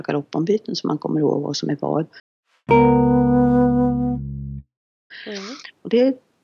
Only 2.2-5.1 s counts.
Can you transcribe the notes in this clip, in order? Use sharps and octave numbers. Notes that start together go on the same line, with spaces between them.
C#2 B3 A#4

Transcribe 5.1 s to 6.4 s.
Mm. Och det,